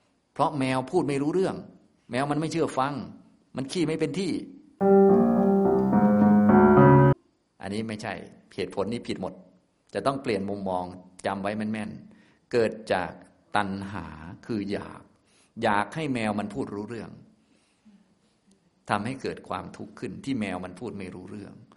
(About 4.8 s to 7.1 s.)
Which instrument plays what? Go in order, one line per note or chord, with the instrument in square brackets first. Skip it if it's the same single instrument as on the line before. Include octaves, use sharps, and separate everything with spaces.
[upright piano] G3
A#1
G3
C2
G#2
G#2
D2
C#3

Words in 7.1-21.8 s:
อันนี้ไม่ใช่เหตุผลนี้ผิดหมดจะต้องเปลี่ยนมุมมองจำไว้แม่นๆเกิดจากตัณหาคืออยากอยากให้แมวมันพูดรู้เรื่องทำให้เกิดความทุกข์ขึ้นที่แมวมันพูดไม่รู้เรื่อง